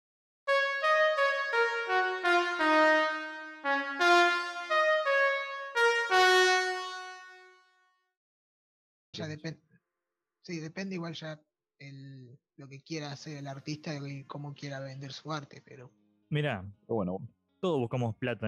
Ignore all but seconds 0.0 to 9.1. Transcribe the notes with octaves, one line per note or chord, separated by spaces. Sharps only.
C#5
D#5
C#5
A#4
F#4
F4
D#4
C#4
F4
D#5
C#5
A#4
F#4